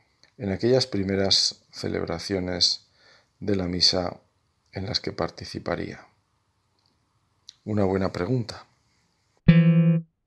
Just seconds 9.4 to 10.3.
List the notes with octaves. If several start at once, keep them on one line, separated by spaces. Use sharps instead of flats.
E3 F3